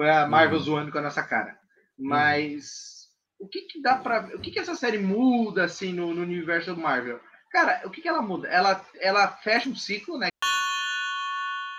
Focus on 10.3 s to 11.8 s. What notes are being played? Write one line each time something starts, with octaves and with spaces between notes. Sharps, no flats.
C#6 F#6 A6 F7 G7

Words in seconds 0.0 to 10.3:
Foi a Marvel uhum. zoando com a nossa cara. Mas uhum. o que, que dá pra. O que, que essa série muda assim no, no universo do Marvel? Cara, o que, que ela muda? Ela, ela fecha um ciclo, né?